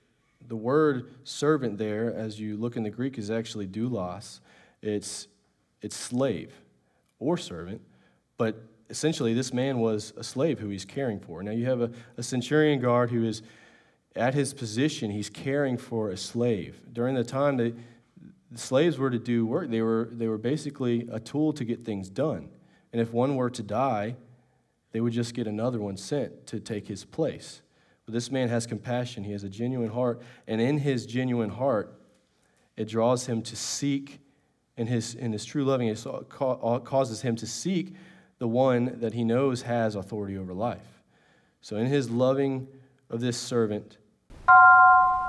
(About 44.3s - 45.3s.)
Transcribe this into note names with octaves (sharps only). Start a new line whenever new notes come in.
F#5 C6 F6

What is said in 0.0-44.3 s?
the word servant there, as you look in the Greek, is actually doulos. It's, it's slave or servant, but essentially this man was a slave who he's caring for. Now you have a, a centurion guard who is at his position, he's caring for a slave. During the time that the slaves were to do work, they were, they were basically a tool to get things done. And if one were to die, they would just get another one sent to take his place. But this man has compassion, he has a genuine heart, and in his genuine heart, it draws him to seek, in his, in his true loving, causes him to seek the one that he knows has authority over life. So, in his loving of this servant,